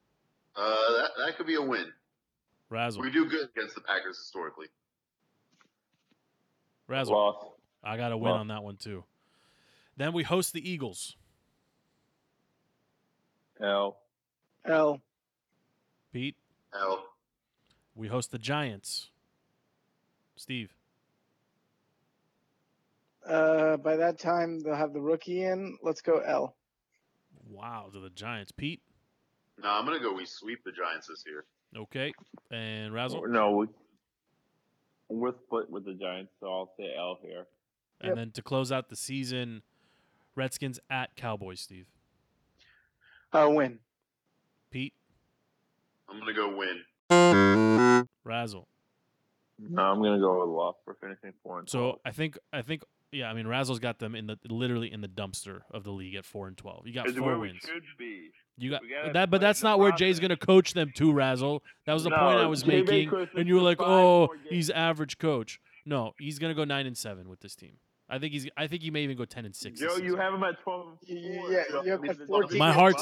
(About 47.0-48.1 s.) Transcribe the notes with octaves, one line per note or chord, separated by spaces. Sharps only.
F3
G2
A2
B2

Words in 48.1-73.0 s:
Razzle. No, I'm gonna go with loss for finishing four and So I think I think yeah, I mean Razzle's got them in the literally in the dumpster of the league at four and twelve. You got It's four where wins. we should be. You got We gotta that, but play that's the not where Jay's going to coach them to Razzle. That was the No, point I was Jay making, Baker and you were like, five "Oh, more games." he's average coach." No, he's going to go nine and seven with this team. I think he's. I think he may even go ten and six. this Joe, you season. have him at twelve. and Yeah, four. yeah, So, you have I mean, 14 My only heart five.